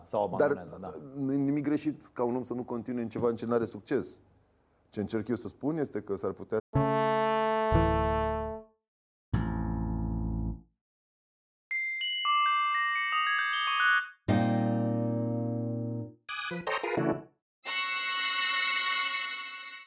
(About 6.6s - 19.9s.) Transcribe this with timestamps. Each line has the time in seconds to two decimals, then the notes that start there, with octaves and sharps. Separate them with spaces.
6.75 C#3 A3
7.72 D1 E3
9.33 A1 F2
11.71 C7
12.01 F#7
12.25 D6
12.46 G6
12.75 A#6
12.95 C#7
13.12 D#6
13.27 G#6
13.39 G6
13.53 G7
13.67 C#6
13.80 F#6
14.28 A#2 G3 C4 D#4 D#5 F5
16.29 G#5 D6 D#6 F#6
16.51 F3 B4
16.67 A4 C5 C#5 D#5 G5 A#5
16.83 F4 G#4 A#4 B4
16.97 C#3 E3 A3 D4 E4 F#4
17.67 C#6 E6 F#6 A#6 C7 C#7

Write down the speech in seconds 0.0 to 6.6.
sau abandonează, Dar da. nu e nimic greșit ca un om să nu continue în ceva în ce nu are succes. Ce încerc eu să spun este că s-ar putea